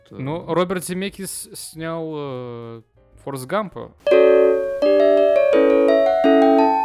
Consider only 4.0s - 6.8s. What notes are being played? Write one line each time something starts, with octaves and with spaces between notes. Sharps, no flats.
D5
C#4 F#4 A4 C#5
D4 G4 D5
E5
D5
C#5
C#4 E4 A4 B4
C#5
E5
F#5
C#4 E4 A4 E5
G5
A5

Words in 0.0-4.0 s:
Э. Ну, Роберт Земекис снял э, Форс Гампа.